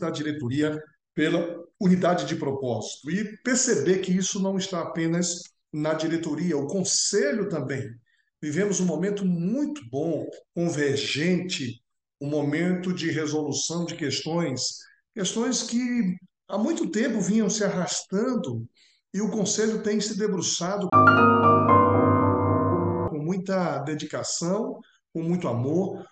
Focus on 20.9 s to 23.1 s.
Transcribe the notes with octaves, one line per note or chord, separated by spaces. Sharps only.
G#1 D6
F6
A#3 D#6
G#1 D6
G2 C6
G#1
G2
G#1
F3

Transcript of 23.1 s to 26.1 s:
com muita dedicação, com muito amor,